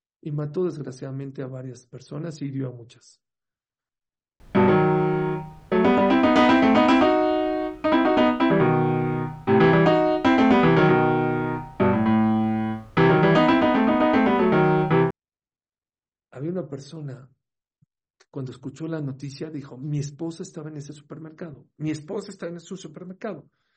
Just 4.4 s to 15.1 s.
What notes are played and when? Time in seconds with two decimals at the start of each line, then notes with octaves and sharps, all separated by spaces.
4.55 G2 B2
4.68 D#3 F#3
5.72 F#3 A3
5.84 G3 B3
5.97 G3 B3
6.10 C4 E4
6.23 B3 D#4
6.36 B3 D#4
6.49 C4 E4
6.62 A3 C4
6.75 B3 D#4
6.88 C4 E4
7.01 D#4 F#4
7.84 D#4
7.92 C4 E4
8.05 D#4 F#4
8.17 B3 D#4
8.40 C4 E4
8.50 E3 G3
8.60 B2 D#3
9.47 A2 C3
9.60 C3 E3
9.73 E3 G3
9.86 D#4 F#4
10.25 C4 E4
10.38 A3 C4
10.50 G3 B3
10.63 C3 E3
10.76 D#3 F#3
10.89 B2 D#3
11.80 G2 B2
11.93 A2
12.06 A2
12.97 C3 E3
13.09 D#3 F#3
13.22 E3 G3
13.35 B3 D#4
13.48 C4 E4
13.61 B3 D#4
13.74 A3 C4
13.87 B3 D#4
14.00 B3 D#4
14.13 A3 C4
14.26 G3 B3
14.39 F#3 A3
14.52 D#3 F#3
14.90 C3 E3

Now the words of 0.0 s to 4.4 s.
Y mató desgraciadamente a varias personas y hirió a muchas.